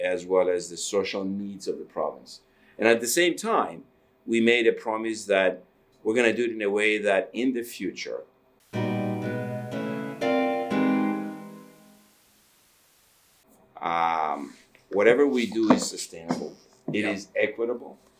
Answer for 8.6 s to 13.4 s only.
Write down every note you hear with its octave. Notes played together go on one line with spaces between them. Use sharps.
A#2 G3 B3 D#4 F#4
B2 G#3 B3
C#3 E3 A3 C#4
C4 F4 A#4 D5 F5
E3 G#3 C4 D#4 G4